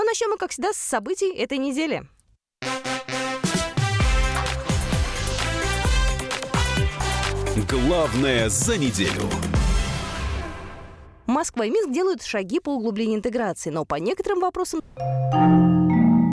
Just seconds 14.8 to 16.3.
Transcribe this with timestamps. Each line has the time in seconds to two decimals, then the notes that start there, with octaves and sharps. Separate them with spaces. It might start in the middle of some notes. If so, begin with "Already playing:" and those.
14.97 C3 F5
15.32 F#2 F3 D#4 G5
15.90 G#3 A#3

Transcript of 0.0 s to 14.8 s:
начнем мы, как всегда, с событий этой недели. Главное за неделю. Москва и Минск делают шаги по углублению интеграции, но по некоторым вопросам